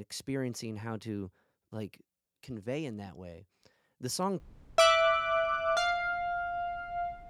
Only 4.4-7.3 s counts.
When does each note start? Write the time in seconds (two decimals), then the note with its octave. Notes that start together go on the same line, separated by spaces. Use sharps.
4.78 E5 D6 F#6
5.77 F5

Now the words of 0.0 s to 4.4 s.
experiencing how to like convey in that way. The song